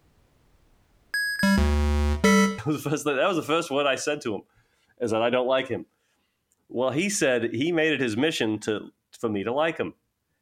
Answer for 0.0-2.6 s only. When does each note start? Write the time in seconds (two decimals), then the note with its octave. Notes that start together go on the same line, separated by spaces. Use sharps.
1.14 G#6
1.40 G3 G#6
1.58 D2
2.24 G3 A4 B6